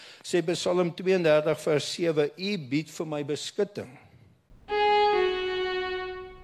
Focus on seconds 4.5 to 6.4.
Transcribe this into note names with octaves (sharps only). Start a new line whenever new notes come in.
G#4
F#4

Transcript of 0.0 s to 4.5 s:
sê Psalm 32 vers 7, U bied vir my beskutting.